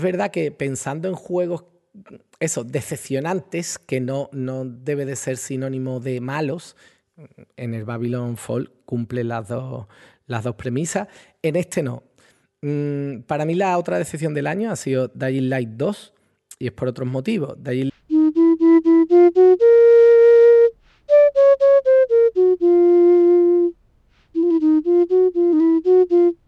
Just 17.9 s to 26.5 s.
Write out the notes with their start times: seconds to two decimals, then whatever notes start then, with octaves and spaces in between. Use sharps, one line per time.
18.11 D#4
18.35 E4
18.60 E4
18.85 E4
19.10 F4
19.36 F#4
19.60 A#4
21.10 D5
21.35 C#5
21.61 C#5
21.86 C5
22.10 A#4
22.36 F#4
22.61 F4
24.35 E4
24.43 F4
24.51 E4
24.61 D#4
24.85 F4
25.10 F#4
25.35 F4
25.53 D#4
25.60 E4
25.85 F#4
26.10 F4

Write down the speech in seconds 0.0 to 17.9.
verdad que pensando en juegos eso, decepcionantes, que no, no debe de ser sinónimo de malos. En el Babylon Fall cumple las dos, las dos premisas. En este no. Mm, para mí la otra decepción del año ha sido Dying Light 2 y es por otros motivos. Dying